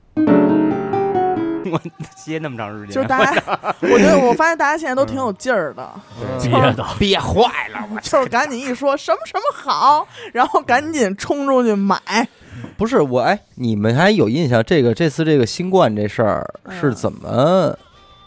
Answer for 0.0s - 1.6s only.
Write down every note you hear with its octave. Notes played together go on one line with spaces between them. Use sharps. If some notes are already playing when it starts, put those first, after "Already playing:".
D#4
C#3 F#3 A3 D4
D#4
G4
G4
F#4
E4